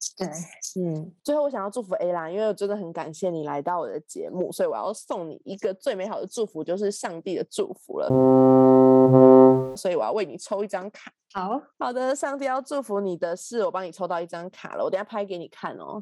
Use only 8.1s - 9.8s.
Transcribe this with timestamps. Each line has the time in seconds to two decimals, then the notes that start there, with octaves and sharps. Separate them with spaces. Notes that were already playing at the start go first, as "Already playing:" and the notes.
Already playing: C3
9.10 C3